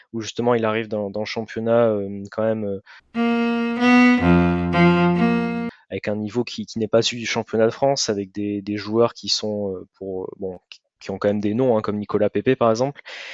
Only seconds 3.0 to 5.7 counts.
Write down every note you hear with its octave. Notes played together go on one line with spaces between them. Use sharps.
A#3
B3
F2
F3
A#3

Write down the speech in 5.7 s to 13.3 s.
avec un niveau qui, n'est pas celui du championnat de France, avec des, joueurs qui sont pour qui ont quand même des noms, hein, comme Nicolas Pepe par exemple.